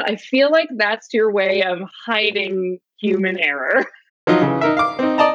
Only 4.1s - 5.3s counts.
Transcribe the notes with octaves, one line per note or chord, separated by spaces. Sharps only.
F3 F#3 D#4 F4
C#3 E3
D#4 A#4 E5
F5 D6
C4 D#4
D5 D#5 A5 A#5